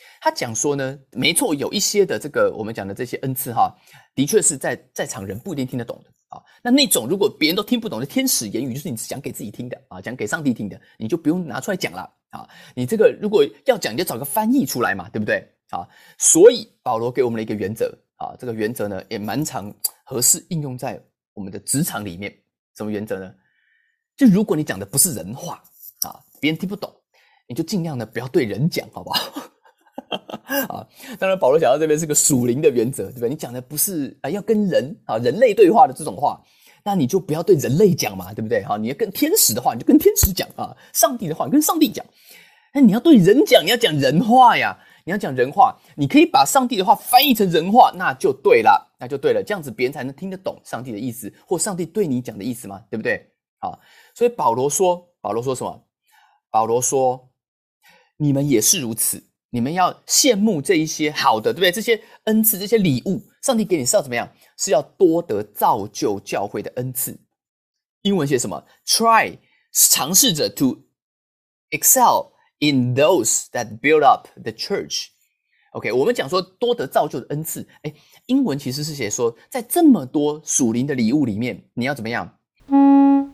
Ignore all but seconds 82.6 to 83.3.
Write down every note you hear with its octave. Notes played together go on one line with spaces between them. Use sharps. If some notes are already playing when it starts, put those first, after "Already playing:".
C#4